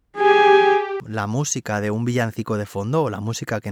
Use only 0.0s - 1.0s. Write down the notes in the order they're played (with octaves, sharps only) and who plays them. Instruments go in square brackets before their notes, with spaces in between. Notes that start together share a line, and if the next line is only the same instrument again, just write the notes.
[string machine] G4 [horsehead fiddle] G#4 G#5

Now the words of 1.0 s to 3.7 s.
la música de un villancico de fondo o la música que